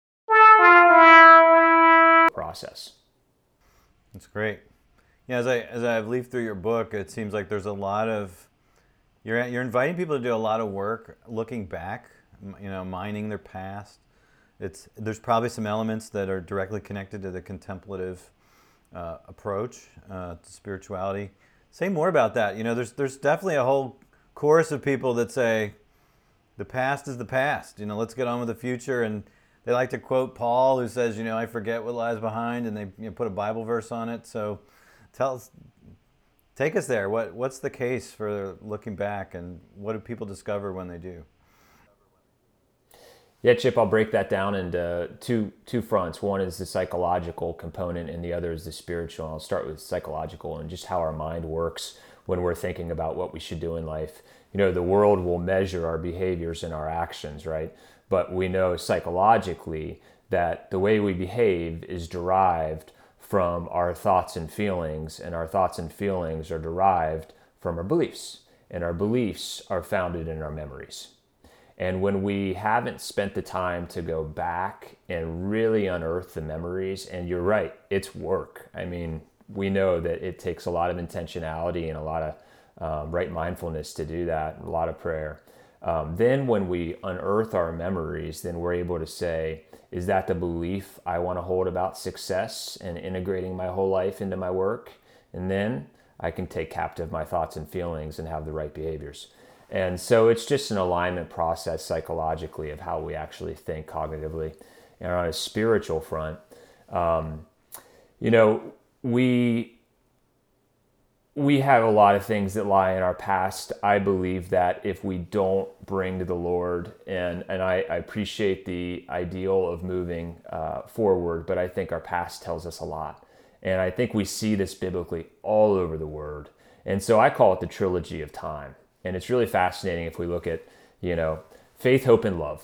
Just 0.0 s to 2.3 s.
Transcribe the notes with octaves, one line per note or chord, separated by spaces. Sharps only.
A4
F4
E4
E4